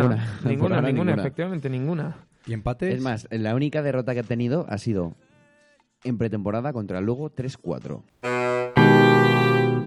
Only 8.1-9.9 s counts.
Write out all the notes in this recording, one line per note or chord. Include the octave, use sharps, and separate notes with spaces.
B2
G2 B2 D#3 F3 G#3 G4